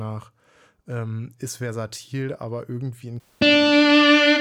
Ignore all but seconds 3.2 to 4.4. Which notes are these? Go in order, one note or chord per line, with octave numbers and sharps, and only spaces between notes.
D4